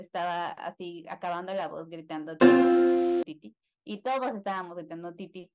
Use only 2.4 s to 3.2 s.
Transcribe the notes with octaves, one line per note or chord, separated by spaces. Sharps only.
C4 F4 C5